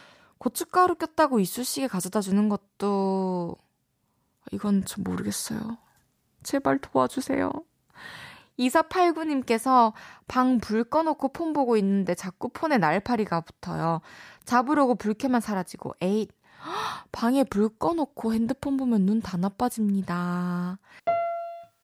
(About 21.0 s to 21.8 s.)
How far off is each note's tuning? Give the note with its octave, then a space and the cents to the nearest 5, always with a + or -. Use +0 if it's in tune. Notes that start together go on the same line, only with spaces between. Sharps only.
F5 -45